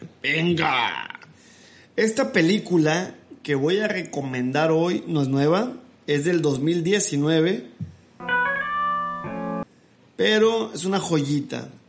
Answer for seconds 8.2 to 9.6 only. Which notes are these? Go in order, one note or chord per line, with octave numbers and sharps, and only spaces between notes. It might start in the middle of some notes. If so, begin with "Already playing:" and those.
Already playing: F3 B3
B4
C#5
C#5
D5
F3 A3 C#4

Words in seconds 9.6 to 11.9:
pero es una joyita.